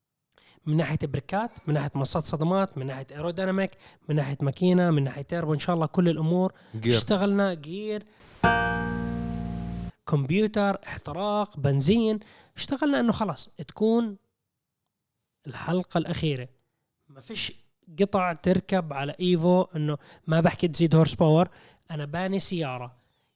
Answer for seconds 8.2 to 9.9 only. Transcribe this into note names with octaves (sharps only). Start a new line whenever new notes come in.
A#1 G2 A#3 G#5 F#6 G6